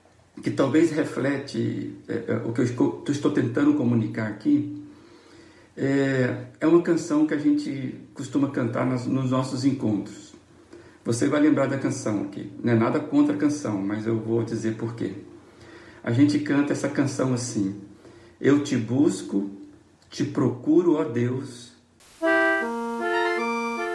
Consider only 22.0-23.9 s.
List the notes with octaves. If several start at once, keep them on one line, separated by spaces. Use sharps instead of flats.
E4 G4
A#3
F4 A4
A#5
C6
A#3 D6
F4 A4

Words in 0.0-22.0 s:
que talvez reflete é, é, o que eu estou, estou, tentando comunicar aqui. É, é, uma canção que a gente costuma cantar nas, nos nossos encontros. Você vai lembrar da canção aqui. Não é nada contra a canção, mas eu vou dizer por quê. A gente canta essa canção assim: Eu te busco, te procuro, ó Deus,